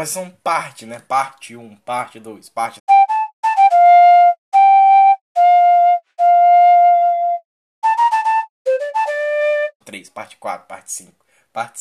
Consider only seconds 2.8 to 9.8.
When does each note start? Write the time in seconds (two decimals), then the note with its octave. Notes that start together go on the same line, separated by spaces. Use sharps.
2.88 G5
3.08 A5
3.43 A5
3.56 G5
3.70 F5
4.53 G5
5.35 F5
6.18 F5
7.83 A5
7.97 A#5
8.11 A5
8.24 A5
8.66 C5
8.79 D5
8.94 A5
9.06 D5